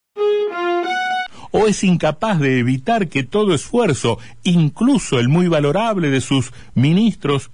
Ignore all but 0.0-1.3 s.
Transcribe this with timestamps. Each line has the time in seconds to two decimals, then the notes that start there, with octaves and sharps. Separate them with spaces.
0.18 G#4
0.52 F4
0.86 F#5